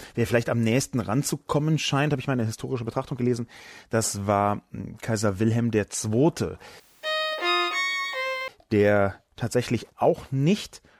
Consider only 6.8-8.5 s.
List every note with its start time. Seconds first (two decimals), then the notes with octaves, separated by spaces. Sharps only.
7.04 D#5
7.40 F4 D#6
7.73 C#6 A#6
8.16 C5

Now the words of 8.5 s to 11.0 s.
der tatsächlich auch nicht